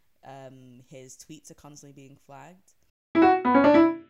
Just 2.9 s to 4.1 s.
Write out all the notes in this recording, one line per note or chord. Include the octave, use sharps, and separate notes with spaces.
E4
F#4
B3
C#4
D4
E4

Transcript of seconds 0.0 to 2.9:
um, his tweets are constantly being flagged.